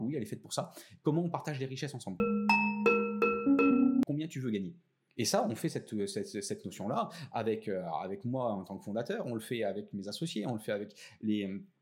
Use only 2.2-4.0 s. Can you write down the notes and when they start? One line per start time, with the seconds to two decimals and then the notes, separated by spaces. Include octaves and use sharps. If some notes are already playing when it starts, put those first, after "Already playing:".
Already playing: G#3 A#4
2.49 A#5
2.86 A#4
3.22 A#4
3.46 C#4
3.59 A#4
3.71 B3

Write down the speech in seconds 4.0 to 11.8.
Combien tu veux gagner? Et ça, on fait cette, cette, notion-là avec, avec moi en tant que fondateur, on le fait avec mes associés, on le fait avec les,